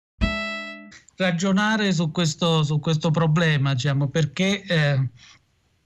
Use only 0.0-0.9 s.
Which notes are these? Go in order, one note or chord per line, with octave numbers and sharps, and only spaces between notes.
G#3 D4 E5